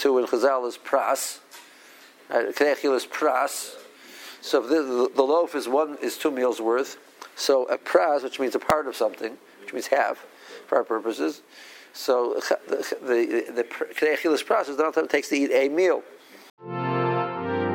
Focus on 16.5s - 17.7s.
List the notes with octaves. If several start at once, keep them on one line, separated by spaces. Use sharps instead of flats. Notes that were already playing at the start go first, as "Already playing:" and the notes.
C3 F3 A#3 F4 A4
G2 F3 C4 G4 A#4